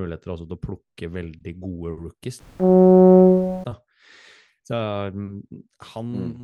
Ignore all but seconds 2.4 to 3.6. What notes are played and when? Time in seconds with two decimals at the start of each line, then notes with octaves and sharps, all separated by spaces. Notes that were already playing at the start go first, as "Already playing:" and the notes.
2.61 F#3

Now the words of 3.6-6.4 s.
da. Så mm, han